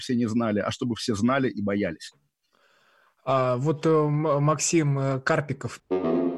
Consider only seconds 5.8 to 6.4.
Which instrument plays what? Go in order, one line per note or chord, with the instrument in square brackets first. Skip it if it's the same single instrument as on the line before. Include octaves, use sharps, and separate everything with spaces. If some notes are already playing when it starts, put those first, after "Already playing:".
[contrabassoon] F#2
E2
F2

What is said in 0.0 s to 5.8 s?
все не знали, а чтобы все знали и боялись. А, вот э, Максим э, Карпиков